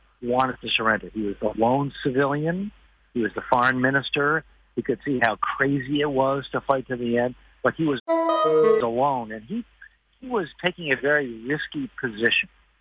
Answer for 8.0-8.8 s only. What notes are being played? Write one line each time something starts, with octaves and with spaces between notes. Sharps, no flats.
E4
D#5
D#3
A3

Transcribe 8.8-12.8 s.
alone, and he he was taking a very risky position